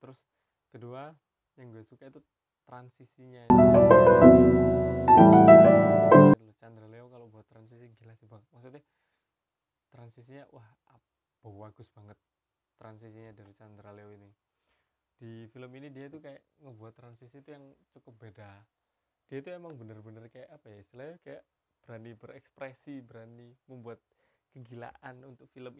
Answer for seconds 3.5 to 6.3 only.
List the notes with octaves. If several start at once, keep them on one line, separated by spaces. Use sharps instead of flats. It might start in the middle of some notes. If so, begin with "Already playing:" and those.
Already playing: E2 B2 G3 A5
E5
D5
C5
B4
E2 C3 F#3 E5
A5
A2 E3 G3 G5
F#5
E5
D5
D3 G3 C5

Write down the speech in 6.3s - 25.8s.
itu loh. Chandra Leo kalau buat transisi gila sih bang. Maksudnya transisinya wah bagus banget transisinya dari Chandra Leo ini. Di film ini dia tuh kayak ngebuat transisi itu yang cukup beda. Dia itu emang bener-bener kayak apa ya istilahnya kayak berani berekspresi berani membuat kegilaan untuk film